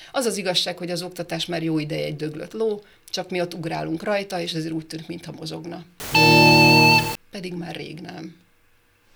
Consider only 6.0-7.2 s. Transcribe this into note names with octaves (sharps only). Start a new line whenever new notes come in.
A#2 D#3 A4